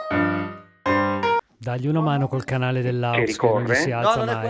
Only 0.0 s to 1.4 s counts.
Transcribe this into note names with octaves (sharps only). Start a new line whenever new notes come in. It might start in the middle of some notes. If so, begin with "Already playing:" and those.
Already playing: D#5
G2 F3
G2 G3 C5
A#4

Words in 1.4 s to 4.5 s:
Dagli una mano col canale dell'Aux Che che non si No, alza non è mai.